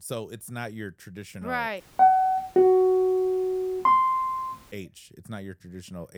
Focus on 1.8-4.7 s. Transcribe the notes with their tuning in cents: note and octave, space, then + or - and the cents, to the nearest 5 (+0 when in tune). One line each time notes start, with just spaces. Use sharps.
F#5 +30
F#4 +10
C6 -5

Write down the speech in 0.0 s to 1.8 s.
So it's not your traditional Right.